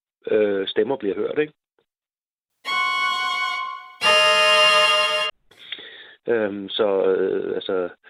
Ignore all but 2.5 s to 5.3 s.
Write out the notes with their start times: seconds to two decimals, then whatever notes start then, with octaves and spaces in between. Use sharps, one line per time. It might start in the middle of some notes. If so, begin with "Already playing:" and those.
2.65 F#5 C6 C#6
4.01 A4 D#5 C6 F6 G#6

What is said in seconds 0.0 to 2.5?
øh, stemmer bliver hørt, ikke?